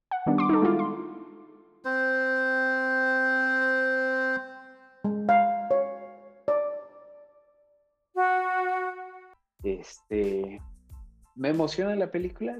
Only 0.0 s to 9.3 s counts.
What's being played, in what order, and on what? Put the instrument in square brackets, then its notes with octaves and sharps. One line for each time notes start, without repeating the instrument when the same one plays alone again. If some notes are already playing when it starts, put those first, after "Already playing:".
[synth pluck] F#5
D#3 G3 B3 D4
C6 D6
D#4 A4
G#3 E4 F4
C6
[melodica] C4 C5
[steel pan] G#3
F5
C#5
D5
[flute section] F#4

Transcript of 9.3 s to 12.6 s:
Este, ¿me emociona la película?